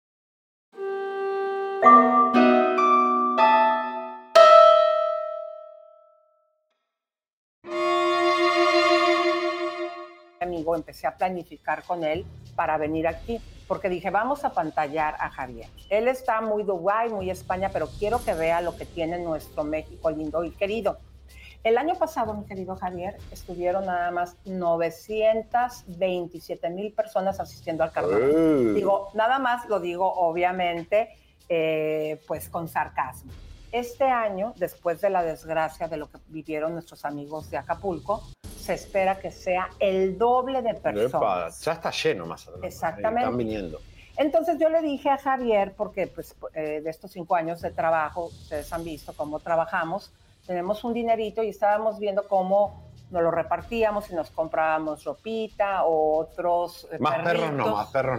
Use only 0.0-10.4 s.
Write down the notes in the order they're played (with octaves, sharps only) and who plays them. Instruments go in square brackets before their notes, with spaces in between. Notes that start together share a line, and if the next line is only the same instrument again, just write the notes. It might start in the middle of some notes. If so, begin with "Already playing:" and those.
[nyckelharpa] G4
[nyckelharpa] B3 A#4 [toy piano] E5 F#5 D6
[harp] B3 D#4 F#4 D#5 E5
D6
E5 A5 D#6
[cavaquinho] D#5 E5
[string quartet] F4 D#5 F5 C#6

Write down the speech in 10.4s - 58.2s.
amigo, empecé a planificar con él para venir aquí. Porque dije, vamos a pantallar a Javier. Él está muy Dubái, muy España, pero quiero que vea lo que tiene nuestro México lindo y querido. El año pasado, mi querido Javier, estuvieron nada más 927 mil personas asistiendo al carnaval. ¡Eh! Digo, nada más lo digo, obviamente, eh, pues con sarcasmo. Este año, después de la desgracia de lo que vivieron nuestros amigos de Acapulco, se espera que sea el doble de Epa, personas. ya está lleno Mazatlán. Exactamente. Están viniendo. Entonces yo le dije a Javier, porque pues, eh, de estos cinco años de trabajo, ustedes han visto cómo trabajamos, tenemos un dinerito y estábamos viendo cómo nos lo repartíamos y nos comprábamos ropita o otros eh, Más perros no, más perros